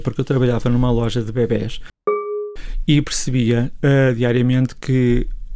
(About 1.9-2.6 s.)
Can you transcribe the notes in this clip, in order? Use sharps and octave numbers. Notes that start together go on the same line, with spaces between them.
G#4